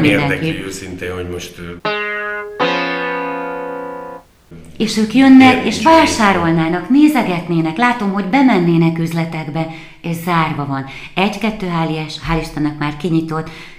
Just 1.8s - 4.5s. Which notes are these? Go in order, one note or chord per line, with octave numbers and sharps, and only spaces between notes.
G#3
F3 B3 C#4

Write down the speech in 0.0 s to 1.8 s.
mindenki. őszintén, hogy most...